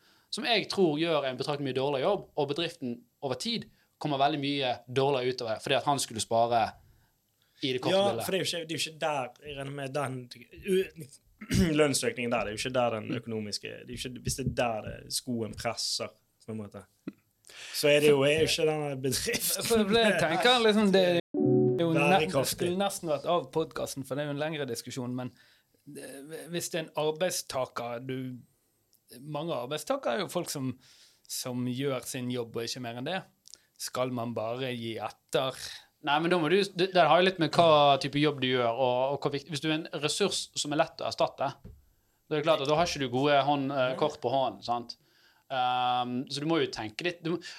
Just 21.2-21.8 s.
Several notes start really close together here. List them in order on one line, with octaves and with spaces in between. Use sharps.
D4 F#4 A3 C4 C3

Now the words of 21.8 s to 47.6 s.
jo ne Bærekraftig. nesten vært av podkasten, for det er jo en lengre diskusjon. Men hvis det er en arbeidstaker du Mange arbeidstakere er jo folk som, som gjør sin jobb, og ikke mer enn det. Skal man bare gi etter? Nei, men da må du, det, det har jo litt med hva type jobb du gjør, og, og hvor viktig Hvis du er en ressurs som er lett å erstatte, da er det klart at da har ikke du gode hånd, eh, kort på hånden. sant? Um, så du må jo tenke litt du, må-